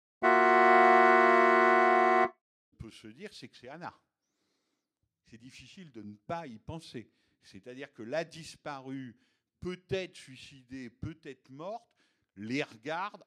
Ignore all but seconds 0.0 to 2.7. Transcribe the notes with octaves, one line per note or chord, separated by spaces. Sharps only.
A#3 F4 F#4 E5 F#5